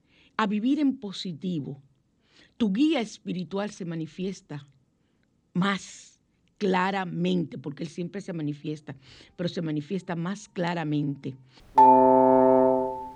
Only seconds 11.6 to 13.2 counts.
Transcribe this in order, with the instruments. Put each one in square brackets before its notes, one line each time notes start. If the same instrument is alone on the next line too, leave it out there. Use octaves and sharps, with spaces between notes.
[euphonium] C3 [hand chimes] A5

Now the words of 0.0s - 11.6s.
a vivir en positivo, tu guía espiritual se manifiesta más claramente, porque él siempre se manifiesta, pero se manifiesta más claramente.